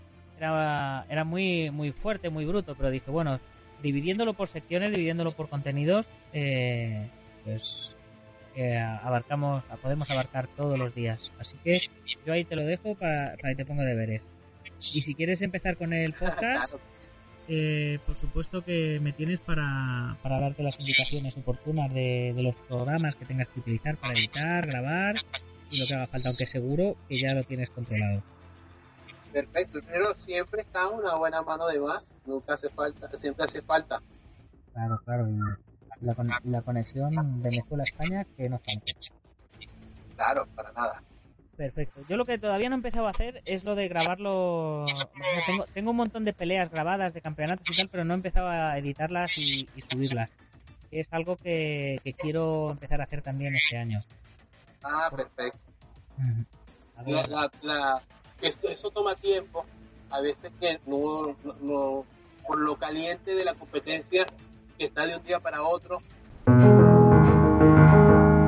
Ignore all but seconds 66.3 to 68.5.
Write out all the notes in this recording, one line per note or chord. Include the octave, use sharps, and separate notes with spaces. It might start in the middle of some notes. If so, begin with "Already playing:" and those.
B2
G#3
E2
G#3
D#2
D#2
D#3
D#3
D#2
G#3
D#2